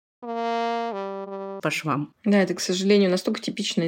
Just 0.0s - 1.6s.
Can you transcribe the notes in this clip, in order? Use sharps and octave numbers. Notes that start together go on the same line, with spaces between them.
A#3
G3
G3